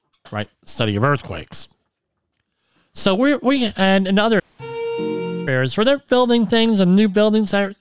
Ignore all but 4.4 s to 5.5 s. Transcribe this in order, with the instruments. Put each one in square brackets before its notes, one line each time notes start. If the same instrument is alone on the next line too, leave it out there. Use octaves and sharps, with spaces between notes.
[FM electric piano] C3 [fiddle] A#4
[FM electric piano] F3 A3 D#4 F#4